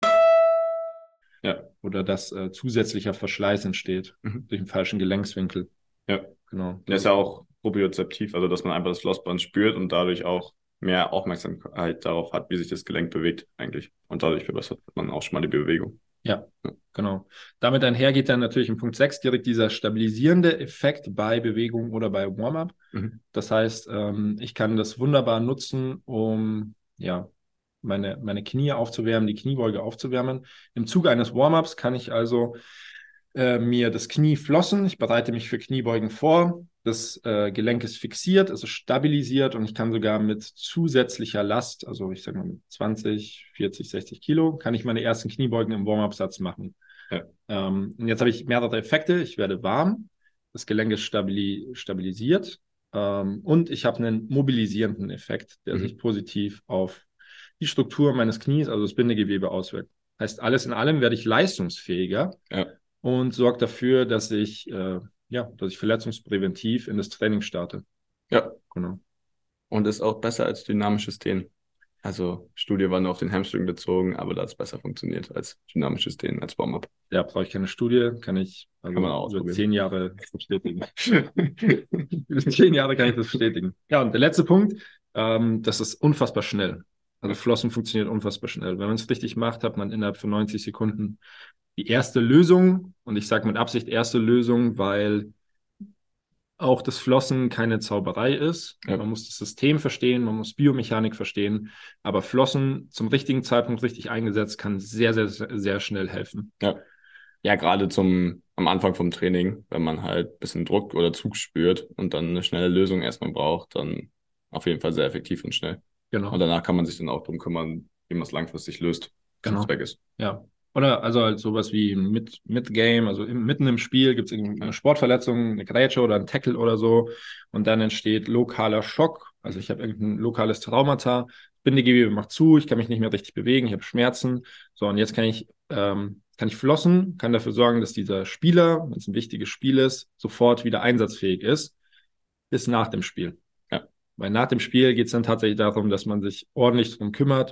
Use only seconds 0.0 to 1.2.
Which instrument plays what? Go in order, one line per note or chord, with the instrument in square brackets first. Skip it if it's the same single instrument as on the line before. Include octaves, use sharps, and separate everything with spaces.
[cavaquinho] E5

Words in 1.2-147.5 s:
Ja. Oder dass äh, zusätzlicher Verschleiß entsteht Mhm. durch den falschen Gelenkswinkel. Ja. Genau. Der ist ja auch propriozeptiv, also dass man einfach das Flossband spürt und dadurch auch mehr Aufmerksamkeit darauf hat, wie sich das Gelenk bewegt eigentlich. Und dadurch verbessert man auch schon mal die Bewegung. Genau. Damit einhergeht dann natürlich in Punkt 6 direkt dieser stabilisierende Effekt bei Bewegung oder bei Warm-up. Mhm. Das heißt, ähm, ich kann das wunderbar nutzen, um ja meine, meine Knie aufzuwärmen, die Kniebeuge aufzuwärmen. Im Zuge eines Warm-ups kann ich also äh, mir das Knie flossen. Ich bereite mich für Kniebeugen vor. Das äh, Gelenk ist fixiert, es ist stabilisiert und ich kann sogar mit zusätzlicher Last, also ich sage mal mit 20, 40, 60 Kilo, kann ich meine ersten Kniebeugen im Warm-up-Satz machen. Ja. Ähm, und jetzt habe ich mehrere Effekte. Ich werde warm, das Gelenk ist stabili stabilisiert ähm, und ich habe einen mobilisierenden Effekt, der Mhm. sich positiv auf die Struktur meines Knies, also das Bindegewebe auswirkt. Heißt, alles in allem werde ich leistungsfähiger Ja. und sorgt dafür, dass ich, äh, ja, dass ich verletzungspräventiv in das Training starte. Ja. Genau. Und ist auch besser als dynamisches Dehnen. Also Studie war nur auf den Hamstring bezogen, aber da hat es besser funktioniert als dynamisches Dehnen, als Warm-up. Ja, brauche ich keine Studie, kann ich also Kann man auch über zehn Jahre bestätigen. über zehn Jahre kann ich das bestätigen. Ja, und der letzte Punkt, ähm, das ist unfassbar schnell. Also Flossen funktioniert unfassbar schnell. Wenn man es richtig macht, hat man innerhalb von 90 Sekunden die erste Lösung. Und ich sage mit Absicht erste Lösung, weil auch das Flossen keine Zauberei ist. Ja. Man muss das System verstehen, man muss Biomechanik verstehen. Aber Flossen zum richtigen Zeitpunkt richtig eingesetzt kann sehr, sehr, sehr, schnell helfen. Ja, gerade zum am Anfang vom Training, wenn man halt bisschen Druck oder Zug spürt und dann eine schnelle Lösung erstmal braucht, dann auf jeden Fall sehr effektiv und schnell. Genau. Und danach kann man sich dann auch drum kümmern, wie man es langfristig löst, Genau. es weg ist. Ja. Oder also halt sowas wie mit, mit Game, also im, mitten im Spiel gibt es eine Sportverletzung, eine Grätsche oder ein Tackle oder so und dann entsteht lokaler Schock. Also ich habe irgendein lokales Traumata, Bindegewebe macht zu, ich kann mich nicht mehr richtig bewegen, ich habe Schmerzen. So, und jetzt kann ich, ähm, kann ich flossen, kann dafür sorgen, dass dieser Spieler, wenn es ein wichtiges Spiel ist, sofort wieder einsatzfähig ist, bis nach dem Spiel. Weil nach dem Spiel geht es dann tatsächlich darum, dass man sich ordentlich drum kümmert